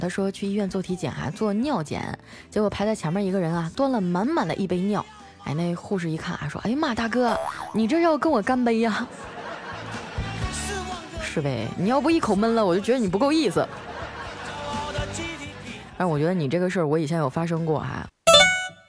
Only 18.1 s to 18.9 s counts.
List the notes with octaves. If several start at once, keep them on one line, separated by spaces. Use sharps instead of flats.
E5
D5
F#5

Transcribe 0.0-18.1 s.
他说去医院做体检啊，做尿检，结果排在前面一个人啊，端了满满的一杯尿。哎，那护士一看啊，说：“哎呀妈，大哥，你这要跟我干杯呀？”是呗，你要不一口闷了，我就觉得你不够意思。但我觉得你这个事儿，我以前有发生过哈。